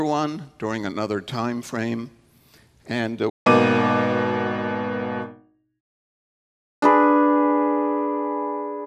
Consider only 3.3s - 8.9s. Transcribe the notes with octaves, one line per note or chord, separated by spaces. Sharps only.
G#1 B2 A#3 D6 D#7
D4 G#4 B4